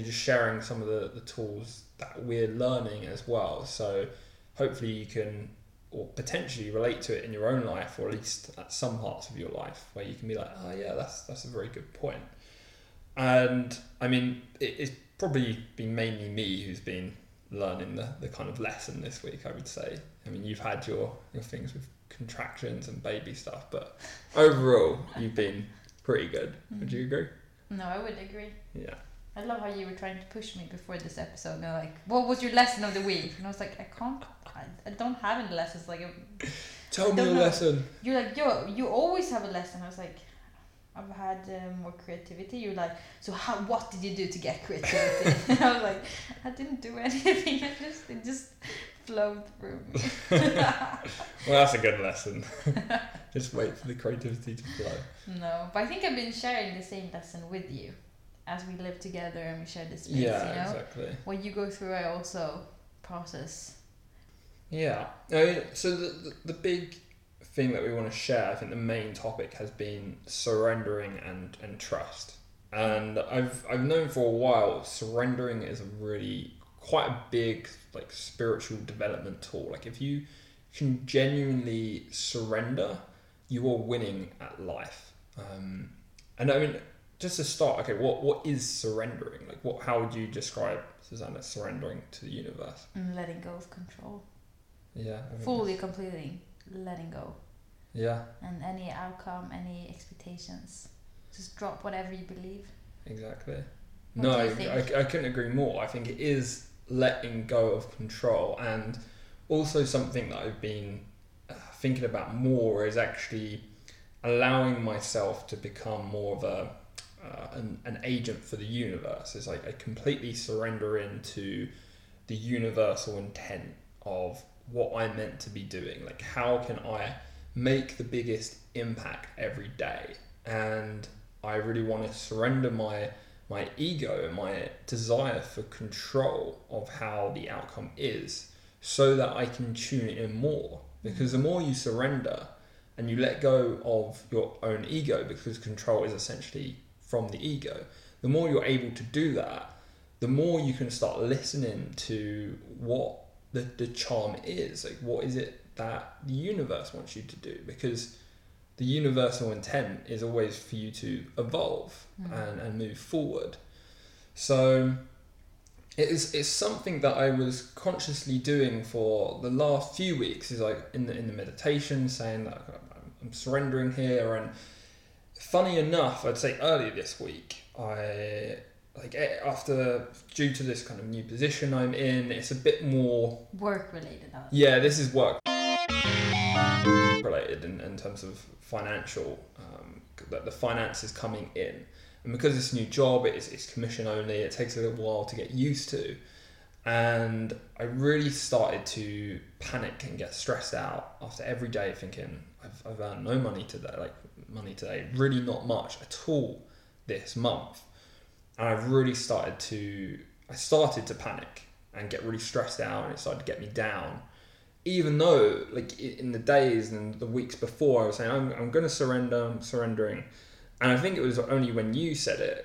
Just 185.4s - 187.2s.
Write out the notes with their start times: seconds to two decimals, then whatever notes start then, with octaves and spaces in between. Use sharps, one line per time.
185.47 C4 F4 D#5 A#5
185.89 D#2 A#3 C#4 E6
186.04 G2 A#2 F3 G3 G#3
186.33 F#5 G#5
186.55 C3 D4 D#4 E5 F#5
186.85 G#3 D#4 A4 C5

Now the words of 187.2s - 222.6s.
related in, in terms of financial, um, that the finances coming in. And because it's a new job, it's, it's commission only, it takes a little while to get used to. And I really started to panic and get stressed out after every day thinking, I've, I've earned no money today, like money today, really not much at all this month. And I really started to, I started to panic and get really stressed out and it started to get me down. Even though like in the days and the weeks before I was saying I'm, I'm going to surrender I'm surrendering. And I think it was only when you said it